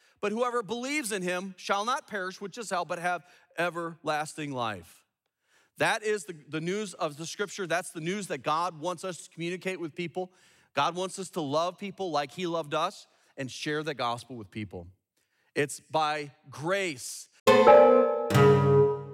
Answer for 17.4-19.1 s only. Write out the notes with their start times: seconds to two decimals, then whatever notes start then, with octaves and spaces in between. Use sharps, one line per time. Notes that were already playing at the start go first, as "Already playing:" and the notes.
17.47 B3 A4 C5
17.67 A#4 D5 G#5
18.30 G2 C#3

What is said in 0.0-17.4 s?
but whoever believes in him shall not perish, which is hell, but have everlasting life. That is the, the news of the scripture. That's the news that God wants us to communicate with people. God wants us to love people like He loved us and share the gospel with people. It's by grace